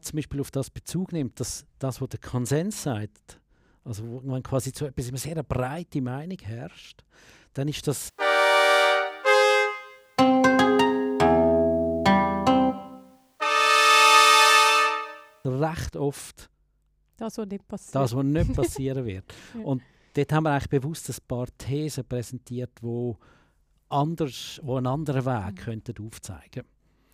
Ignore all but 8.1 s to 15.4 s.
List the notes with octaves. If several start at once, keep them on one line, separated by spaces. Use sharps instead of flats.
D#4 G4 A#4 D5 F#5
G#4 C5
C4
C5
G#4
A#5
E2
G3
C4
D#4 A4 D5 D#5 A5 D#6